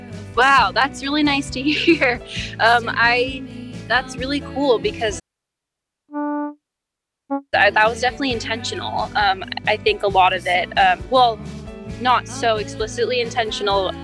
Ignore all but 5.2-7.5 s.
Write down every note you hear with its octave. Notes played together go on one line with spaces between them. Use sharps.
D4
C#4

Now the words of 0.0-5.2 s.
Wow, that's really nice to hear. Um, I that's really cool because